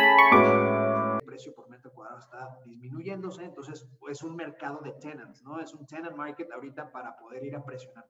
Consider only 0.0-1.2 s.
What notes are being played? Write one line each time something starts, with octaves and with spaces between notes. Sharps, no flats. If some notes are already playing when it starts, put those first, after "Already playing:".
Already playing: A3 C#4 G#4 G#5 A5 B5
C#6
A2 G#3 C#4 F#4 B4 D6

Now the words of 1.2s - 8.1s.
precio por metro cuadrado está disminuyéndose, entonces es un mercado de tenants, ¿no? Es un tenant market ahorita para poder ir a presionar